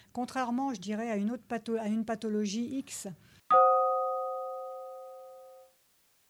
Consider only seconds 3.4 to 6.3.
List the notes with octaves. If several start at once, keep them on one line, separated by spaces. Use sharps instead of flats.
C5 F#5 D#6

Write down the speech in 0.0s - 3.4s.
contrairement, je dirais, à une, pathologie X,